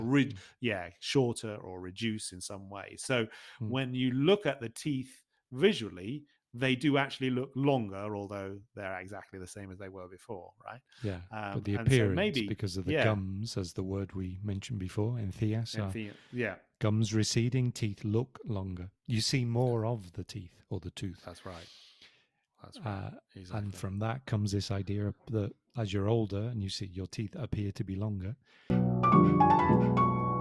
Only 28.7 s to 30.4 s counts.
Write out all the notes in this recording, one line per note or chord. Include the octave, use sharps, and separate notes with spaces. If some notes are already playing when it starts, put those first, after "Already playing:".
Already playing: B1 B2 F#3
D6
F2 D3 G3 C#6
G#5
A5
B5
B1 B2 G#3
C#6